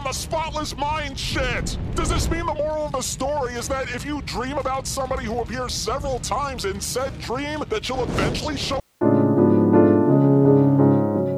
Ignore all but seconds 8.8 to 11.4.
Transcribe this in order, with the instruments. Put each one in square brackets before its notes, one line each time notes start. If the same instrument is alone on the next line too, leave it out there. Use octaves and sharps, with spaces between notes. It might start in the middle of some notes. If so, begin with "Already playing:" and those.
[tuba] A2 [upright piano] C#3 G#3 D4 F4
[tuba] G#2 [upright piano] F3 B3 D4 F#4
[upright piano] B2 A3 D4 F4 A4
[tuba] C#3 [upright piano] F3 G#3 D4 G#4
[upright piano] G#2 G#3 D4 G#4
G#2 G#3 C#4 F4 G#4
C#3 F#3 C#4